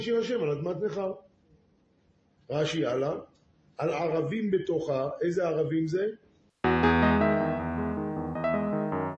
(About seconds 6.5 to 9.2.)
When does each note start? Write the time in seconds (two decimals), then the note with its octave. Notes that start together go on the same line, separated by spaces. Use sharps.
6.64 E2 F#4
6.83 E2 G#4
7.02 G#3 D#5
7.21 D#3 E5
7.40 E2
7.59 E2
7.78 G#3
7.97 D#3
8.16 E2
8.35 E2 D#5
8.44 E5
8.54 G#3 D#5
8.73 D#3
8.92 F#2